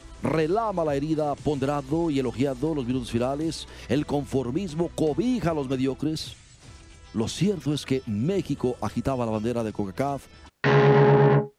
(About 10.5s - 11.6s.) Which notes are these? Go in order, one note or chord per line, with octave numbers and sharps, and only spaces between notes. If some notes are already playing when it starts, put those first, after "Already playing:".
D2 C#3 G#4